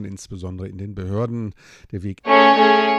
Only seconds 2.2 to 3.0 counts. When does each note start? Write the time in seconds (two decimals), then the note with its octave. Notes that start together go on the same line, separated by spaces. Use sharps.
2.29 A3 C#4 G#4 C#5
2.58 A3 C#4 G#4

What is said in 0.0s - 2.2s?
insbesondere in den Behörden. Der Weg